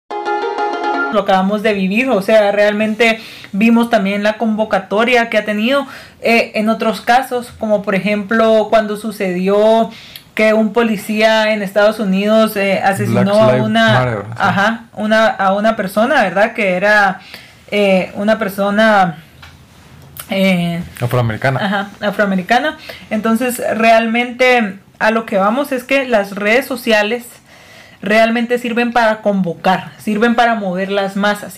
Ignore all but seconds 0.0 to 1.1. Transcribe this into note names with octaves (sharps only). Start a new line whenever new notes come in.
F4 G#4
F4 G#4
G4 A#4
F4 G#4
F4 G#4
F4 G#4
C#4 F4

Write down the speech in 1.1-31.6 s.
lo acabamos de vivir, o sea, realmente vimos también la convocatoria que ha tenido eh, en otros casos, como por ejemplo cuando sucedió que un policía en Estados Unidos eh, asesinó a una, Matter, sí. ajá, una, a una persona, ¿verdad? Que era eh, una persona... eh, Afroamericana. Ajá, afroamericana. Entonces, realmente a lo que vamos es que las redes sociales realmente sirven para convocar, sirven para mover las masas.